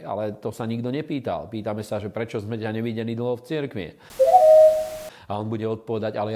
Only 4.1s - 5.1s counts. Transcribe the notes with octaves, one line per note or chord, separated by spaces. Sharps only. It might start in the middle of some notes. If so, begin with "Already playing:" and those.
C5
E5
F#5
D#5